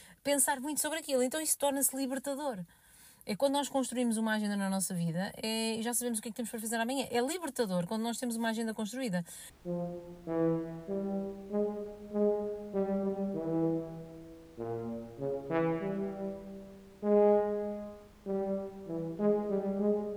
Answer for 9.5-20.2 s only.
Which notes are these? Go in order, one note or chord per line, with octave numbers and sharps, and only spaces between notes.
F3
E3
G3
G#3
G#3
G3
G3
E3
A#2
C#3
E3
G3
G#3
G3
E3
G#3
G3
G#3